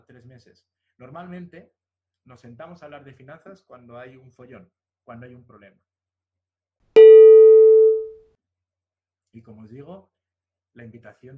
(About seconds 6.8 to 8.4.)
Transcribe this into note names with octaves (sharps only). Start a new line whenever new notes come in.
A4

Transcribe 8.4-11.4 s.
Y como os digo, la invitación